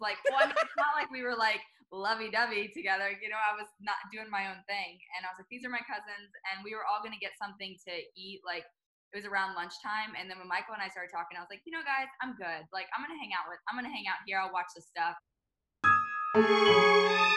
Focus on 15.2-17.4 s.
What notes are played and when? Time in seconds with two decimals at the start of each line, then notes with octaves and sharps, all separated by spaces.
15.84 D#6 E6 G#6
16.34 A3 G#4 C#6
16.66 F#3 B5 F#7
17.01 A5 D#6